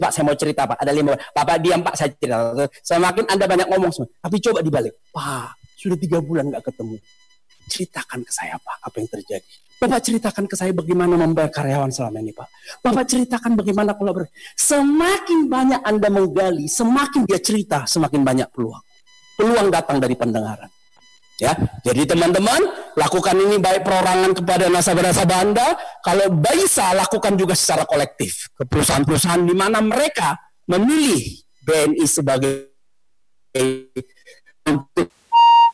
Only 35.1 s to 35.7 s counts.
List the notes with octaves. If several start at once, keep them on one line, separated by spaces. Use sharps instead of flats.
A#5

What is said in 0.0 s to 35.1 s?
Pak, saya mau cerita Pak. Ada lima, Bapak diam Pak, saya cerita. Semakin Anda banyak ngomong semua. Tapi coba dibalik. Pak, sudah tiga bulan gak ketemu. Ceritakan ke saya Pak, apa yang terjadi. Bapak ceritakan ke saya bagaimana membayar karyawan selama ini Pak. Bapak ceritakan bagaimana kolaborasi. Semakin banyak Anda menggali, semakin dia cerita, semakin banyak peluang. Peluang datang dari pendengaran. Ya, jadi teman-teman lakukan ini baik perorangan kepada nasabah-nasabah Anda, kalau bisa lakukan juga secara kolektif ke perusahaan-perusahaan di mana mereka memilih BNI sebagai untuk